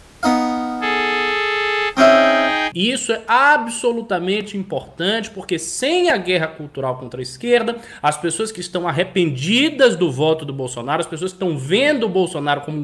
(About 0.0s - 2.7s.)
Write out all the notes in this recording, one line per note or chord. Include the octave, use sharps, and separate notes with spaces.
B3 D#4 F5
G#4 A4
C4 C#4 D#4 E4 G#4 G5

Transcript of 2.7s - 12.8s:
Isso é absolutamente importante, porque sem a guerra cultural contra a esquerda, as pessoas que estão arrependidas do voto do Bolsonaro, as pessoas que estão vendo o Bolsonaro como um